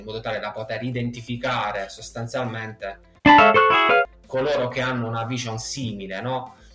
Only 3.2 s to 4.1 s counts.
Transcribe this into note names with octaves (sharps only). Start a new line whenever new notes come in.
D4 A5 B5
G#3 A4 C#5 E5 F5
A4 C5 C#6 F#6
E4 F#4 G#4
G#4 B4 C#5 F5 F6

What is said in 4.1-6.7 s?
coloro che hanno una vision simile, no?